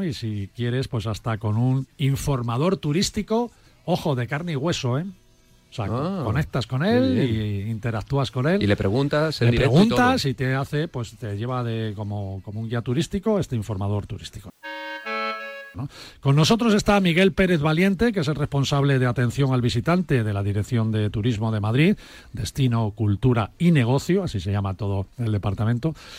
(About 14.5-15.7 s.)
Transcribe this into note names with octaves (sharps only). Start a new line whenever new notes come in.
D#4 C#5
A3 A4 C#5 G#5
C#5